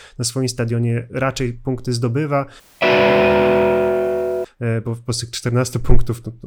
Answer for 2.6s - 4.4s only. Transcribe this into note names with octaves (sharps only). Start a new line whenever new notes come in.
F#4 B4 D5 E5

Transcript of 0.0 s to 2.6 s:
na swoim stadionie raczej punkty zdobywa,